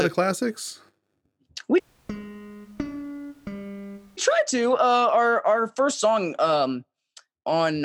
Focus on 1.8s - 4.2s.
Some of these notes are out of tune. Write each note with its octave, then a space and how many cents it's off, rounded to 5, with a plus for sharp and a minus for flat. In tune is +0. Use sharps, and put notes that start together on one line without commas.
G#3 -5
D4 -45
G3 +30